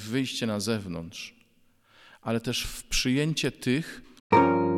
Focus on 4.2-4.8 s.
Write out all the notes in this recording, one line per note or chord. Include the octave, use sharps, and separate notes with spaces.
G2 F3 C#4 A#4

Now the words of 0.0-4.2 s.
wyjście na zewnątrz, ale też w przyjęcie tych,